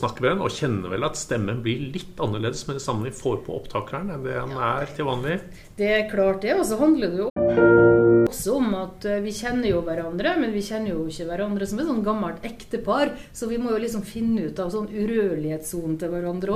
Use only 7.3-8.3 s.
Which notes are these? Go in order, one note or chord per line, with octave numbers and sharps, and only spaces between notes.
A#1 D5
A#2 F3 A#4
A#1
A#2 F3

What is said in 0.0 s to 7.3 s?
snakke med den, og kjenner vel at stemmen blir litt annerledes med det samme vi får på opptakeren enn det den ja. er til vanlig. Det er klart det. Og så handler det jo